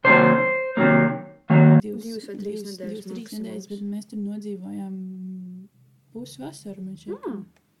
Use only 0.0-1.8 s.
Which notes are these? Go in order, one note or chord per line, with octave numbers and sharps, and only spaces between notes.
C3 D#3 F#3 A#3 C5
C3 D#3 F#3 A#3
D#3 F#3 A#3